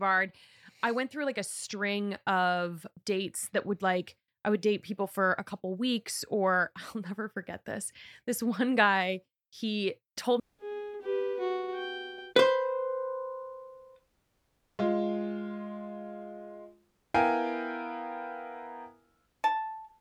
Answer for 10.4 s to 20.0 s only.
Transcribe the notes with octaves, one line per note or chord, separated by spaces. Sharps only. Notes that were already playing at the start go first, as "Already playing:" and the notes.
G#4
G4 B4
F#4
G5
B4 C5
G#3 F4
B3 E4 A#4 F5 G5 G#5
A5